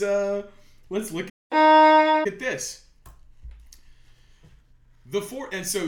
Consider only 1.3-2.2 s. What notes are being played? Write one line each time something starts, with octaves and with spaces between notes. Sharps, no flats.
D#4